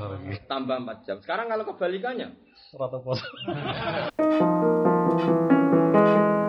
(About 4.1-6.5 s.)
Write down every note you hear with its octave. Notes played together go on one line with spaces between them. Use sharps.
D#4
F3
A#3
F3
E3
E3
C#4
E3
G#3
G#3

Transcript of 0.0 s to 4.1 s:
lagi tambah 4 jam. Sekarang kalau kebalikannya rata pos